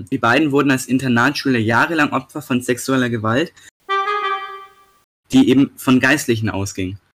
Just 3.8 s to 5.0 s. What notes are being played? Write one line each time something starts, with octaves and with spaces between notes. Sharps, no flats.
G4
G#4
G4